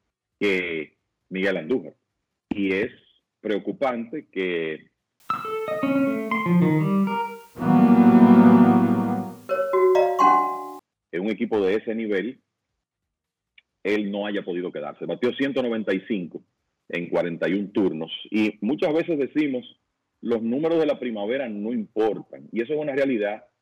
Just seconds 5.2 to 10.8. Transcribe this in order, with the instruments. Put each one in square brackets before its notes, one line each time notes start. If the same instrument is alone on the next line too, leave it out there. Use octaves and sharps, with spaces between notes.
[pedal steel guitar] E6
A4
D#5
C#4
C#4
A3
C6
F3
D#3
G3
A#4
[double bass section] A2 E3 F#3 G3 A#3 B3
[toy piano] A#4 C#5
F#4
D5 D#5 F5 A#5
C#4 D4 F#5 G#5 C6 C#6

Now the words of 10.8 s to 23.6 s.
en un equipo de ese nivel él no haya podido quedarse. Batió 195 en 41 turnos y muchas veces decimos los números de la primavera no importan y eso es una realidad